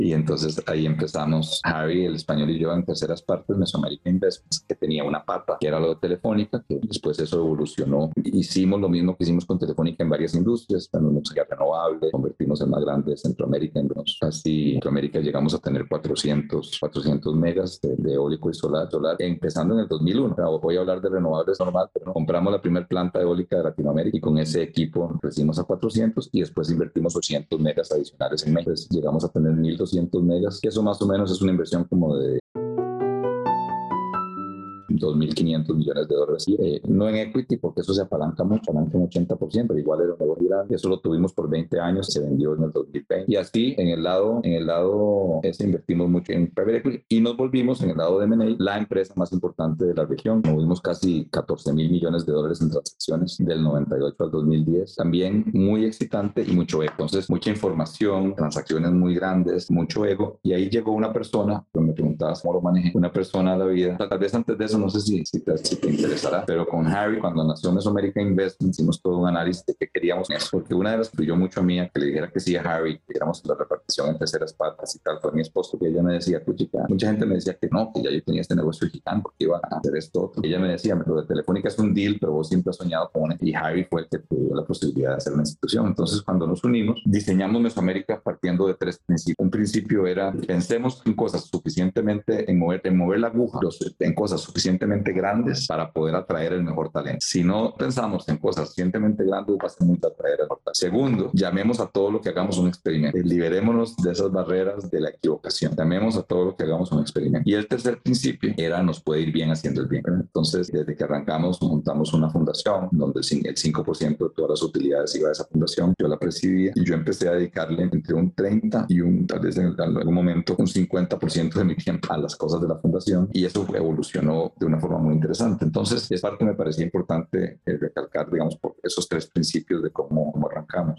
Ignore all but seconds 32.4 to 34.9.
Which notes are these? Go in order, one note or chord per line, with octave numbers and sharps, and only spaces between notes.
B2 A4
F#4
B2 G4
B4
F#3 A5
A5
F#3 B5
E6
G2